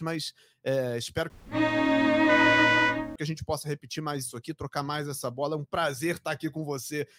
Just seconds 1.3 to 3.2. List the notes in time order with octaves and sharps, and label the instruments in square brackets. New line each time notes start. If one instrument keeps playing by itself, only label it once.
[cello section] A#2 C#4 D#4
[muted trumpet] B4